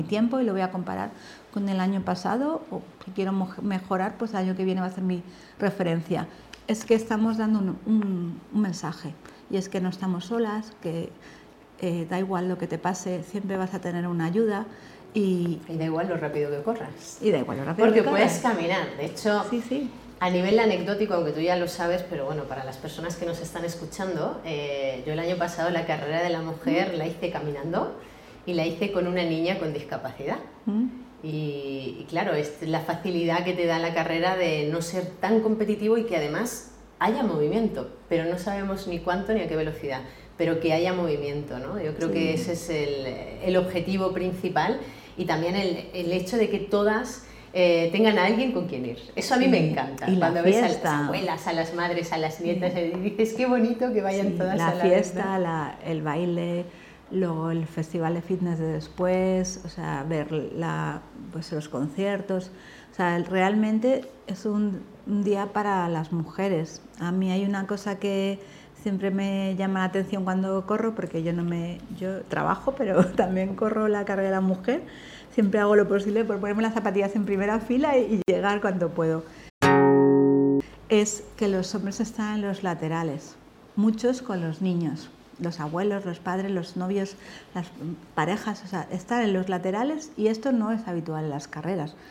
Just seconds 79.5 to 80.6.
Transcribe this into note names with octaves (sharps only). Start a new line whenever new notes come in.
C#3 F#3 A#5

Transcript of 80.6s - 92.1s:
es que los hombres están en los laterales, muchos con los niños, los abuelos, los padres, los novios, las parejas, o sea, están en los laterales y esto no es habitual en las carreras.